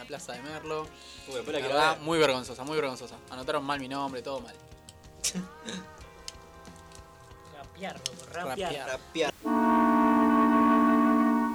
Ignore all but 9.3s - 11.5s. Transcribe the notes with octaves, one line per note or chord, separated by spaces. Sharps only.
A3 A#3 D4 D#4 F#4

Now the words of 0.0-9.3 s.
la plaza de Merlo. Uy, la verdad, ver. muy vergonzosa, muy vergonzosa. Anotaron mal mi nombre, todo mal. Rapear, Rapear. Rapear,